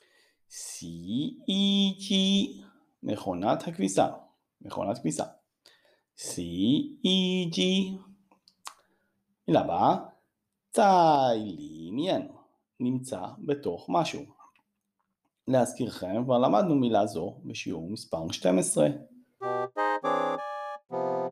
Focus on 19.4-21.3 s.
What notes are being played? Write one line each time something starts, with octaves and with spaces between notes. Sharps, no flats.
B2 G4
D#4 G#4 C5 D#5
E3 C4 D4 G#4 C#5 D6
D5 G#5
C3 F3 B3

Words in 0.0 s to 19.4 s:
CEG, מכונת הכביסה, מכונת כביסה. CEG, מילה הבאה, צאי לעניין, נמצא בתוך משהו. להזכירכם, כבר למדנו מילה זו בשיעור מספר 12.